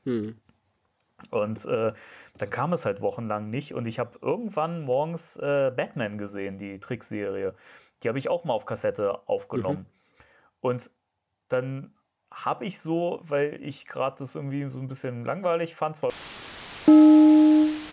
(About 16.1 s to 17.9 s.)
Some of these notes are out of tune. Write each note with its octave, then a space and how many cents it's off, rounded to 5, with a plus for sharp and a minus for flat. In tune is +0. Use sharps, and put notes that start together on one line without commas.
D#4 -25